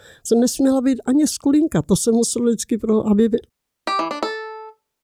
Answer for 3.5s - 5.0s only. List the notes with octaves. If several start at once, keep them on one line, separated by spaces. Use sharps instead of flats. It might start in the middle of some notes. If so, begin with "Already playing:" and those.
G4
E3
D4
A4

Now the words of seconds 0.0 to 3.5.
Se nesměla být ani skulinka, to se muselo vždycky, pro, aby